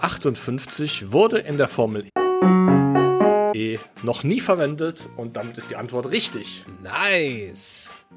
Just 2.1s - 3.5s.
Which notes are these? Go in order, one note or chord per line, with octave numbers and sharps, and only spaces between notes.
F#4
F#3
C#3
F#4
G#3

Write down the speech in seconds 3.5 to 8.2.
E noch nie verwendet und damit ist die Antwort richtig. Nice.